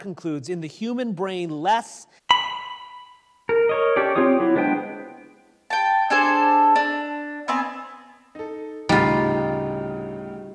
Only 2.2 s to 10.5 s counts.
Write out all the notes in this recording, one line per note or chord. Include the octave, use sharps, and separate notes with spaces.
B5
A#4
A#4 C#5 D#5
C#4 G4 A4 D5
C4 F4 G4 C#5 D#6
F#3 E4
G#3 B3 D4 C5 G5
G5 A5
D4 G#4 A4 C5
D4
B3 C4 G#5
D#4 A4
D2 A2 C#3 G3 D#4 F4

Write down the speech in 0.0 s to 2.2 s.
concludes, in the human brain, less